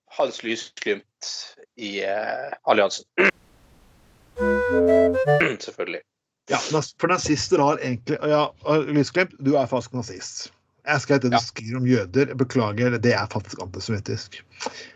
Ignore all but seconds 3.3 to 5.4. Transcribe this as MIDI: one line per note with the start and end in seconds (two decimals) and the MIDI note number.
4.38 4.56 37
4.38 4.79 71
4.67 5.10 41
4.87 5.06 76
5.13 5.25 72
5.26 5.35 50
5.26 5.38 74